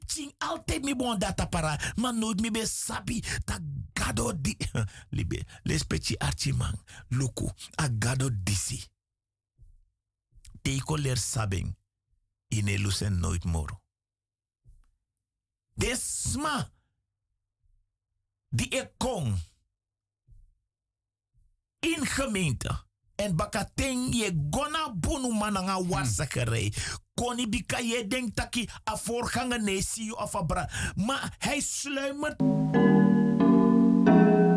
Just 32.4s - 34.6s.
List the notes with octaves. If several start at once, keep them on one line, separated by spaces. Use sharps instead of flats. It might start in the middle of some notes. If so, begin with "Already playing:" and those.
Already playing: D#3 G#3 C4
D#3 G3 A#3 C#4 A#4
F#3 A#3 C#4
F3 G#3 C4 G#4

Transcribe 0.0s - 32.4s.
pting altijd mi bon data para. Maar nooit mi be sabi ta gado di. Libe, lespeci archimang. Luku, a gado disi. Teiko ler sabing. Ine lusen nooit moro. Desma. Die ik. In gemeente. En bakateng je gona bunu mananga warzakerij. Koni bika je denkt taki a voorganger nee zie je bra. Maar hij sluimert